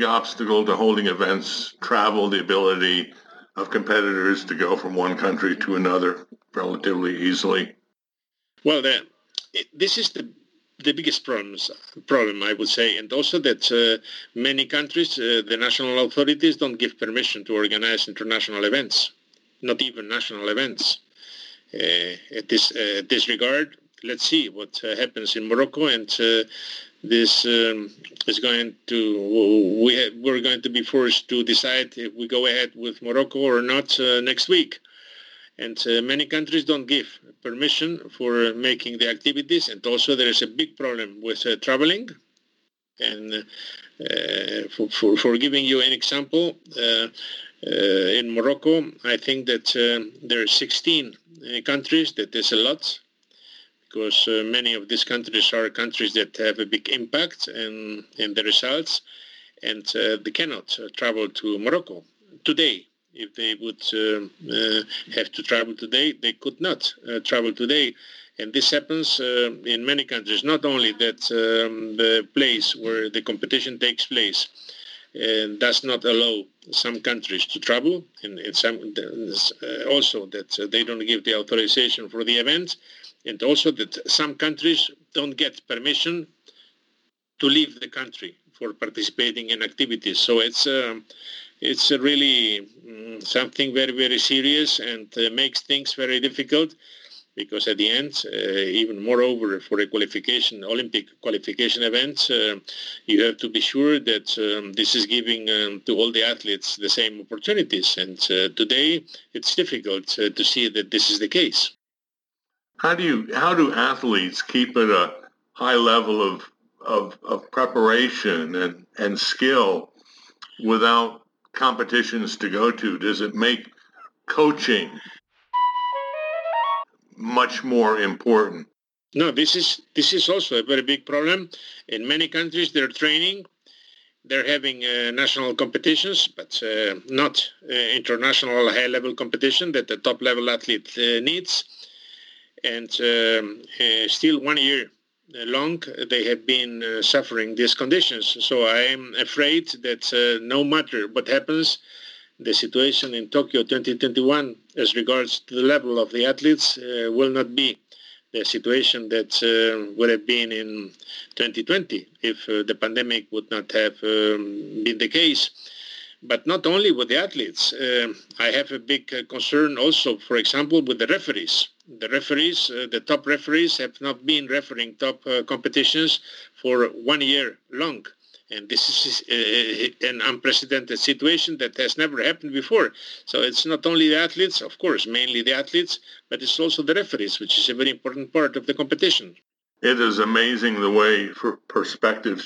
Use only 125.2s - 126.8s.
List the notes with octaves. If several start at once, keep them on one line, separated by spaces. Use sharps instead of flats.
B5
B5
C#5
D#5
E5
E5
A#5
C#6